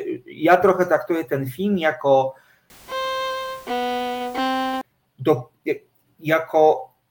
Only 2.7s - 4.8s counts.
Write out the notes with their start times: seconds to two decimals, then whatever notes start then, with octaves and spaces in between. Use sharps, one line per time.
2.89 C5
3.67 B3
4.35 C4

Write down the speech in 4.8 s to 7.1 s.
do, jako